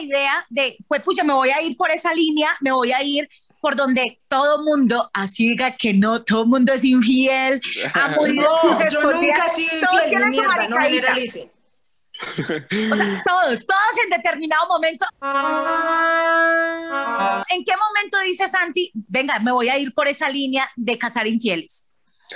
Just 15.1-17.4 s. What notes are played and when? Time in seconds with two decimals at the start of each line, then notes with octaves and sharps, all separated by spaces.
15.23 C#4
15.33 C#4
15.43 D#4
15.65 E4
15.85 E4
16.91 C#4
17.05 A#3
17.18 G3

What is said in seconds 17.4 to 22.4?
¿En qué momento dice Santi, venga, me voy a ir por esa línea de casar infieles?